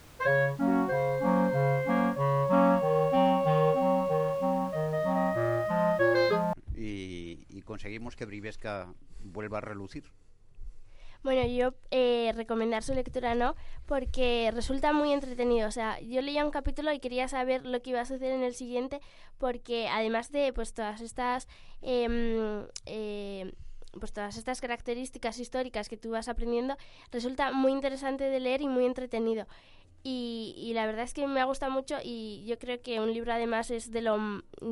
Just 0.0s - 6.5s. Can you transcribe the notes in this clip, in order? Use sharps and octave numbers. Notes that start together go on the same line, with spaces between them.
C5
C#3 C#5
F#3 A#3 C#4
F#4
C#3 C5
F#3 A#3 C#4
C#3
F#3 A#3 C#4
C#3 C#5
F#3 A#3 C#4
D#3
F#3 C4
D#3
F#3 C4
D#3
F#3 C4
D#3 D#5
D#5
F#3 C4
D#5
A#2
F3 G#3
A#2 C#5
C5
F3 G#3 G#4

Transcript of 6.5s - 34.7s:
y, y conseguimos que Briviesca vuelva a relucir. Bueno, yo eh, recomendar su lectura no, porque resulta muy entretenido. O sea, yo leía un capítulo y quería saber lo que iba a suceder en el siguiente, porque además de pues todas estas em, eh, pues todas estas características históricas que tú vas aprendiendo, resulta muy interesante de leer y muy entretenido. Y, la verdad es que me ha gustado mucho y yo creo que un libro además es de lo